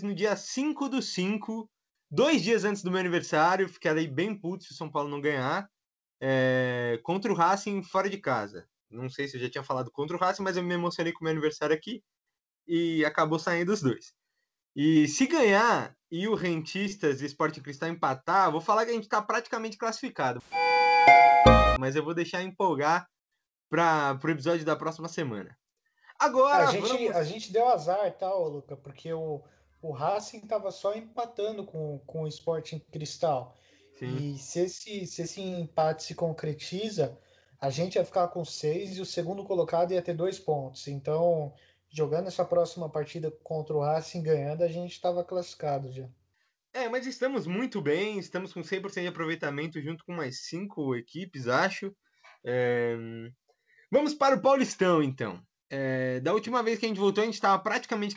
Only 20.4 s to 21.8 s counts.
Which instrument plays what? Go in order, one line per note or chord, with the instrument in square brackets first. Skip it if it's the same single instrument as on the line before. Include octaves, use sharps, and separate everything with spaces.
[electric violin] B4 D7 [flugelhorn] G#5
[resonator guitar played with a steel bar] F5
[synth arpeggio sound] A#1 C5 D6 [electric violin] D#5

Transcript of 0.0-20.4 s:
no dia 5 do 5, dois dias antes do meu aniversário. Ficarei bem puto se o São Paulo não ganhar. É, contra o Racing fora de casa. Não sei se eu já tinha falado contra o Racing, mas eu me emocionei com o meu aniversário aqui e acabou saindo os dois. E se ganhar e o Rentistas e Sporting Cristal empatar, vou falar que a gente está praticamente classificado,